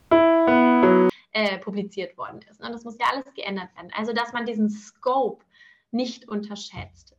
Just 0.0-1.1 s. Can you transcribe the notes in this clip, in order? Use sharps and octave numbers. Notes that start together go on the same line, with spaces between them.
E4
B3
F#3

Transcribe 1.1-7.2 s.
äh, publiziert worden ist. Und das muss ja alles geändert werden. Also, dass man diesen Scope nicht unterschätzt.